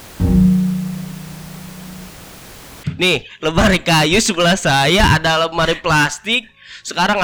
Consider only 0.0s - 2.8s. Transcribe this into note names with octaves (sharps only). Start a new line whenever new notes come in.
D#3 F#3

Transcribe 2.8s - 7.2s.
nih, lemari kayu sebelah saya ada lemari plastik. Sekarang